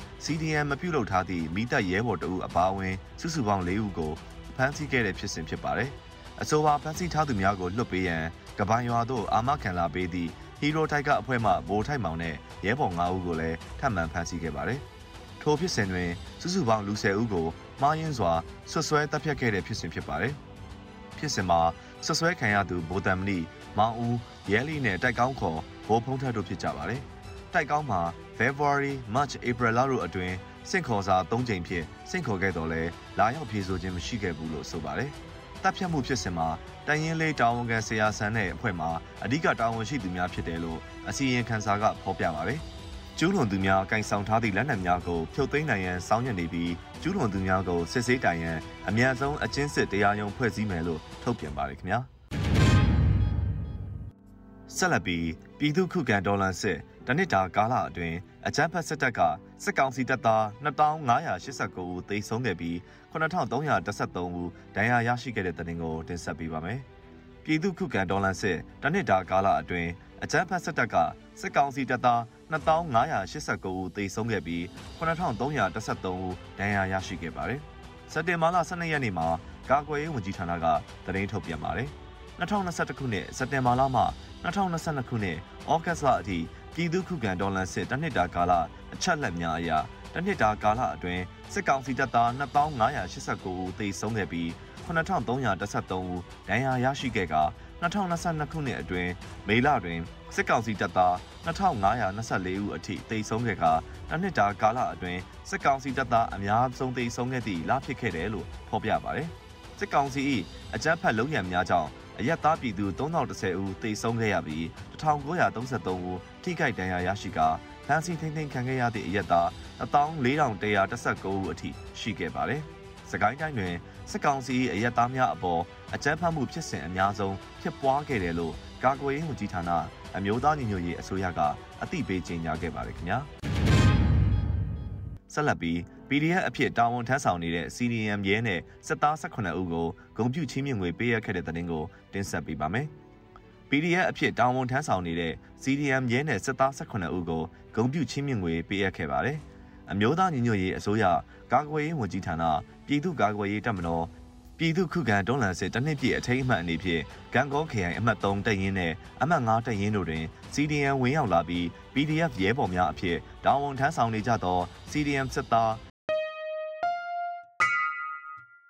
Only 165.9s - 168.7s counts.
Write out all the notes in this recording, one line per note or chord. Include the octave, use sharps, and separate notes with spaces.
D#5
F5
D#6 F6 B6 C#7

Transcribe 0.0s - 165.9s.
CDM မပြုတ်လုပ်ထားသည့်မိသက်ရဲဘော်တအုပ်အပါအဝင်စုစုပေါင်း၄ဦးကို ဖမ်းဆီးခဲ့တဲ့ဖြစ်စဉ်ဖြစ်ပါတယ်။အဆိုပါဖမ်းဆီးထားသူများကိုလွှတ်ပေးရန်ကပိုင်ရွာသို့အာမခံလာပေးသည့်ဟီရိုတိုက်ကအဖွဲမှဘိုးထိုက်မောင်နဲ့ရဲဘော်၅ဦးကိုလည်းထပ်မံဖမ်းဆီးခဲ့ပါတယ်။ထိုဖြစ်စဉ်တွင်စုစုပေါင်းလူ၁၀ဦးကိုမှားယွင်းစွာဆွဆွဲတပ်ဖြတ်ခဲ့တဲ့ဖြစ်စဉ်ဖြစ်ပါတယ်။ဖြစ်စဉ်မှာဆွဆွဲခံရသူဗိုလ်တံမဏိမောင်ဦးရဲလီနဲ့တိုက်ကောင်းခေါ်ဘိုးဖုံးထက်တို့ဖြစ်ကြပါတယ်။တိုက်ကောင်းမှာ February, March, April လတို့အတွင်း စင့်ခေါ်စာ၃ချိန်ဖြင့်စင့်ခေါ်ခဲ့တော်လဲလာရောက်ဖြေဆိုခြင်းမရှိခဲ့ဘူးလို့ဆိုပါတယ်။တပ်ဖြတ်မှုဖြစ်စဉ်မှာတန်ရင်လေးတာဝန်ခံဆရာဆန်းတဲ့အဖွဲ့မှာအဓိကတာဝန်ရှိသူများဖြစ်တယ်လို့အစီရင်ခံစာကဖော်ပြပါတယ်။ကျူးလွန်သူများကင်ဆောင်ထားသည့်လက်နက်များကိုဖြုတ်သိမ်းနိုင်ရန်စောင့်ရနေပြီးကျူးလွန်သူများကိုစစ်ဆေးတိုင်ရန်အများဆုံးအကျဉ်းစစ်တရားရုံးဖွဲ့စည်းမယ်လို့ထုတ်ပြန်ပါတယ်ခင်ဗျာဆက်လက်ပြီးပြည်သူ့ခုခံဒေါ်လာစစ်တနစ်တာကာလအတွင်းအကြမ်းဖက်စစ်တပ်က စစ်ကောင်စီတပ်သား2589ဦးသေဆုံးခဲ့ပြီး 9313ဦးဒဏ်ရာရရှိခဲ့တဲ့တဲ့တင်ကိုတင်ဆက်ပေးပါမယ်။ ပြည်သူ့ခုခံဒေါ်လာစစ်တနစ်တာကာလအတွင်းအကြမ်းဖက်စစ်တပ်ကစစ်ကောင်စီတပ်သား 2589ဦးသေဆုံးခဲ့ပြီး 9313ဦးဒဏ်ရာရရှိခဲ့ပါတယ်။ စက်တင်ဘာလ12ရက်နေ့မှာ ကာကွယ်ရေးဝန်ကြီးဌာနကသတင်းထုတ်ပြန်ပါတယ်။ 2021ခုနှစ်စက်တင်ဘာလမှ 2022ခုနှစ် ဩဂတ်လအထိပြည်သူ့ခုခံဒေါ်လာစစ်တနှစ်တာကာလအချက်လက်များအရ တနှစ်တာကာလအတွင်းစစ်ကောင်စီတပ်သား2589ဦးသေဆုံးခဲ့ပြီး 9313ဦးဒဏ်ရာရရှိခဲ့က 2022ခုနှစ်အတွင်း မေလတွင် စစ်ကောင်စီတပ်သား2524ဦးအထိတိတ်ဆုံးခဲ့က တစ်နှစ်တာကာလအတွင်းစစ်ကောင်စီတပ်သားအများဆုံးတိတ်ဆုံးခဲ့သည့်လဖြစ်ခဲ့တယ်လို့ဖော်ပြပါတယ်။စစ်ကောင်စီ၏ အကြမ်းဖက်လုံရံများကြောင့်အရက်သားပြည်သူ3010ဦးတိတ်ဆုံးခဲ့ရပြီး 1933ဦးထိခိုက်ဒဏ်ရာရရှိကာ ဖမ်းဆီးထိန်းသိမ်းခံခဲ့ရသည့်အရက်သား 14119ဦးအထိရှိခဲ့ပါတယ်။ စကိုင်းတိုင်းတွင်စစ်ကောင်စီအရက်သားများအပေါ်အကြမ်းဖက်မှုဖြစ်စဉ်အများဆုံးဖြစ်ပွားခဲ့တယ်လို့ကာကွယ်ရေးဝန်ကြီးဌာနအမျိုးသားညီညွတ်ရေးအစိုးရကအသိပေးကြေညာခဲ့ပါတယ်ခင်ဗျာဆက်လက်ပြီး PDF အဖြစ်တာဝန်ထမ်းဆောင်နေတဲ့ CDM ရဲနဲ့စစ်သား18ဦးကို ဂုံပြူချင်းမြင့်ငွေပေးရခဲ့တဲ့တဲ့တင်ကိုတင်ဆက်ပေးပါမယ်။ PDF အဖြစ်တာဝန်ထမ်းဆောင်နေတဲ့ CDM ရဲနဲ့စစ်သား18ဦးကို ဂုံပြူချင်းမြင့်ငွေပေးရခဲ့ပါတယ်။အမျိုးသားညီညွတ်ရေးအစိုးရကာကွယ်ရေးဝန်ကြီးဌာနပြည်သူ့ကာကွယ်ရေးတပ်မတော်ပြည်သူ့ခုခံတွန်းလှန်စစ်တနစ်ပြည့်အထိမ်းအမှတ်အနေဖြင့် ကံကောခရိုင်အမှတ်3တပ်ရင်းနဲ့အမှတ်5တပ်ရင်းတို့တွင် CDM ဝင်ရောက်လာပြီး PDF ရဲဘော်များအဖြစ်တာဝန်ထမ်းဆောင်နေကြသော CDM စစ်သား